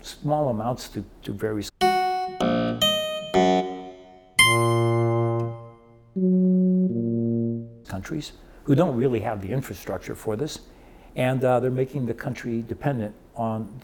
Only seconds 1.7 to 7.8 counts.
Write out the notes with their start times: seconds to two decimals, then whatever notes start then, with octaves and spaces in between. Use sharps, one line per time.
1.81 F#4
2.41 A#1
2.82 D#5
3.34 F#2
4.39 A#2 C6
6.16 F#3
6.90 A#2